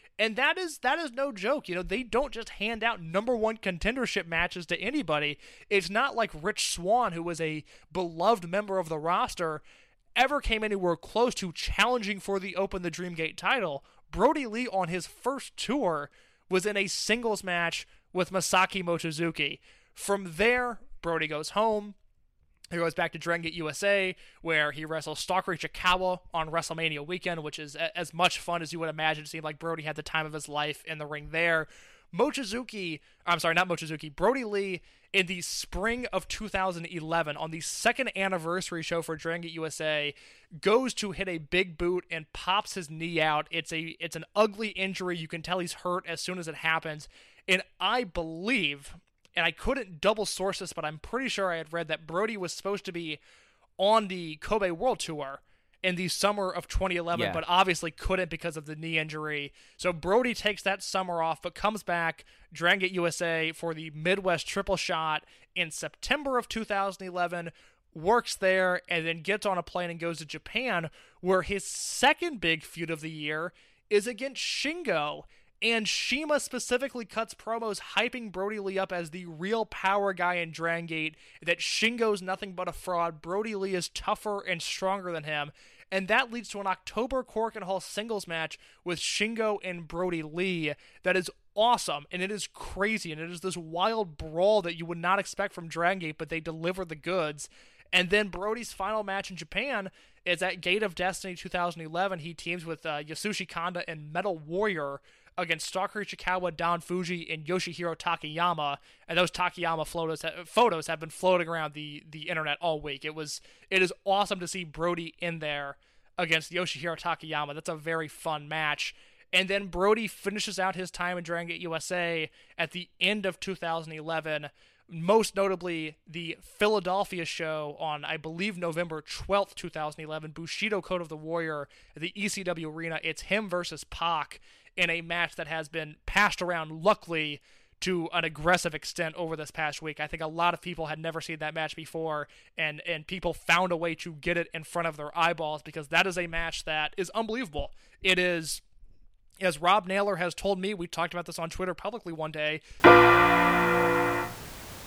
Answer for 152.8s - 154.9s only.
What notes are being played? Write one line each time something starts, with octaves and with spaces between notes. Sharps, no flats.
A#1 F3 F4 B4 D6